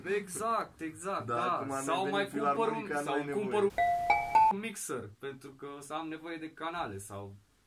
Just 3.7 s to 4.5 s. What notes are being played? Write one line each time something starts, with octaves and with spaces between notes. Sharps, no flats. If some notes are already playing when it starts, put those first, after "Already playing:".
F5
G#5
A5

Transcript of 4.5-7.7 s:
un mixer, pentru că o să am nevoie de canale sau...